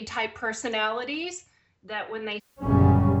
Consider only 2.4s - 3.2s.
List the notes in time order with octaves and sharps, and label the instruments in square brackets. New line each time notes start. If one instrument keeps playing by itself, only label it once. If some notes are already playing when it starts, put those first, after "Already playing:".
[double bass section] G1 F#2 A#2 C#3 G3 C#4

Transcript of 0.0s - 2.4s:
type personalities that when they